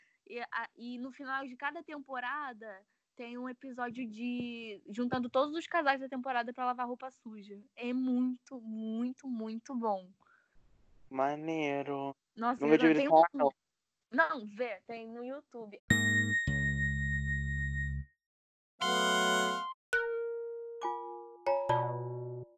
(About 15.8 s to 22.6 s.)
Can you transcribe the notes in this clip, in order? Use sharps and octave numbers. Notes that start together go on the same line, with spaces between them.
G#2 A#3 A#6
C#2
F#3 A3 B3 F5 F#5 C6
A#4 F#6
F4 G#5 D6
F4 C#5 G#5 A#5
B2 F4 D5 A5 E6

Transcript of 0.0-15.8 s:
E, a- e no final de cada temporada tem um episódio de juntando todos os casais da temporada pra lavar roupa suja. É muito, muito, muito bom. Maneiro. Nossa, Nunca eu tive tem falar, não. Não, vê, tem no YouTube.